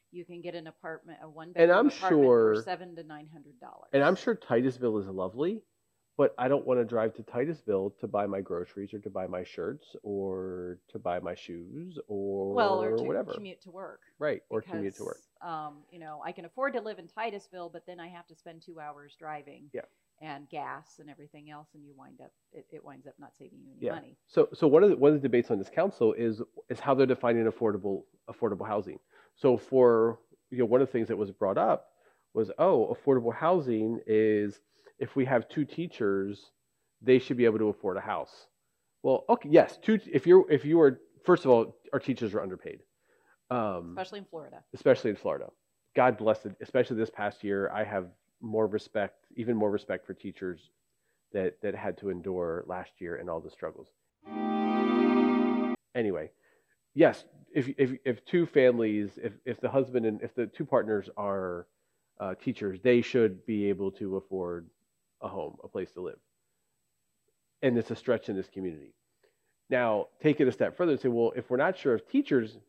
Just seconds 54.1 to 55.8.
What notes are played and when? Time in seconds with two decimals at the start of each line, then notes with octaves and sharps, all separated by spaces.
54.29 A3 B3 D#4 F4 G4